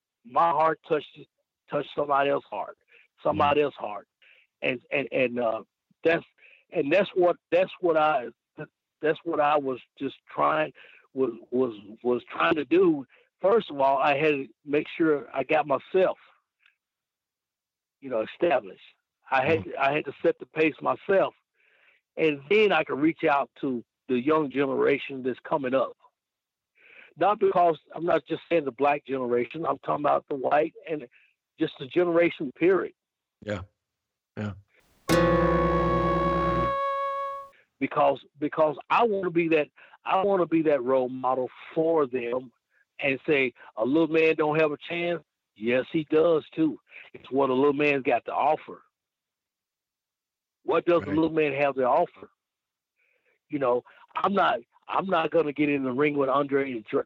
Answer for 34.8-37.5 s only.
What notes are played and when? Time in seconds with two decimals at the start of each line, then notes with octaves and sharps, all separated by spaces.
35.09 B1 E3 F3 C#5